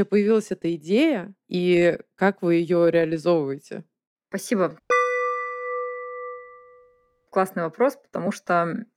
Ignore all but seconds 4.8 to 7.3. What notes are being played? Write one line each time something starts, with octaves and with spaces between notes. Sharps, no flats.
B4 D6 B6